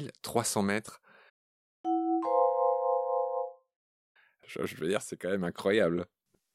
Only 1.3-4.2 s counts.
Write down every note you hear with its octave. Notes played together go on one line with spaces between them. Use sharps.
E4 F#5
B4 C5 F5 G#5 A#5 C6